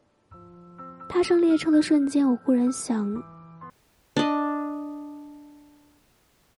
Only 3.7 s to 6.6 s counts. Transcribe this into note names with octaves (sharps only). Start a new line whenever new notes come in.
D4 D#5